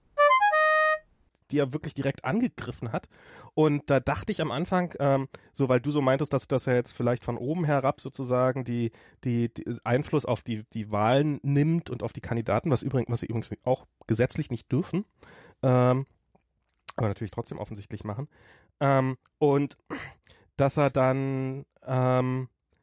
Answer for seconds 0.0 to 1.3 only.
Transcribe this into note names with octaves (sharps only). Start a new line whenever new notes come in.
D5
C6
G#5
D#5